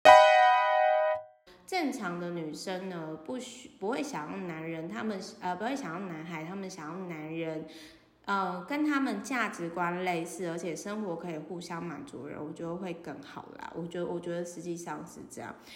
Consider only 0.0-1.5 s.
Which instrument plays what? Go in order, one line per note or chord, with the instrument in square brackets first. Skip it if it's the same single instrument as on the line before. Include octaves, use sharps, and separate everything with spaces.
[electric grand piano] D#5 F#5 G5 B5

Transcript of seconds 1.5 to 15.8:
正常的女生呢，不许不会想要男人，他们呃不会想要男孩，他们想要男人。呃，跟他们价值观类似，而且生活可以互相满足人，我觉得会更好啦。我觉得，我觉得实际上是这样。